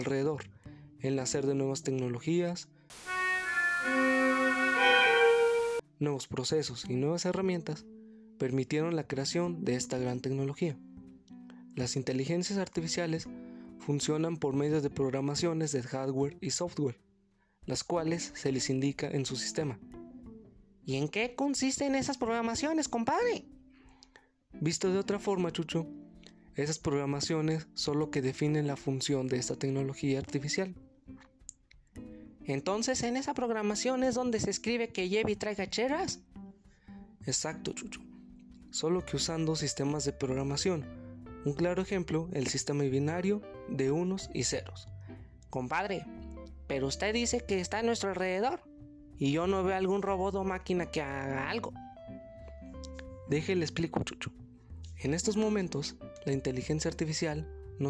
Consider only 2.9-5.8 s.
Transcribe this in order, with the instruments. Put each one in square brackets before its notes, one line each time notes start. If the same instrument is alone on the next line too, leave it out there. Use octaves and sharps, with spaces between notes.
[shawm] F#4
F4
[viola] C4 [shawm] F#4
[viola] B4 G5
A#4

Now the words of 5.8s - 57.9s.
nuevos procesos y nuevas herramientas permitieron la creación de esta gran tecnología. Las inteligencias artificiales funcionan por medio de programaciones de hardware y software, las cuales se les indica en su sistema. ¿Y en qué consisten esas programaciones, compadre? Visto de otra forma, Chucho, esas programaciones son lo que definen la función de esta tecnología artificial. Entonces, en esa programación es donde se escribe que lleve y traiga cheras. Exacto, Chucho. Solo que usando sistemas de programación. Un claro ejemplo, el sistema binario de unos y ceros. Compadre, pero usted dice que está a nuestro alrededor y yo no veo algún robot o máquina que haga algo. Déjele explico, Chucho. En estos momentos, la inteligencia artificial no